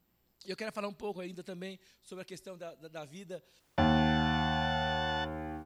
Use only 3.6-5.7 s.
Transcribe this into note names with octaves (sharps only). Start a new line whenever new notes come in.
D#2 F#5 A5